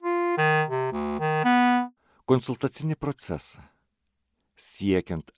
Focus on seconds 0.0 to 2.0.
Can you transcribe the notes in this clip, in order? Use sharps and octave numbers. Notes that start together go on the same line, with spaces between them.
F4
D#3
C3
D2
D#3
B3